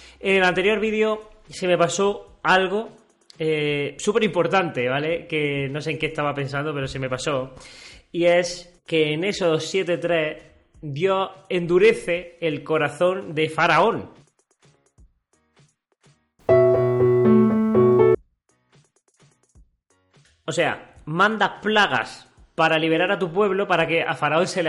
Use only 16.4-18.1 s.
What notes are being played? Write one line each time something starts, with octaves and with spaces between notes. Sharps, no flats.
B2 E5
B2
B2
A3
A3
B2
A4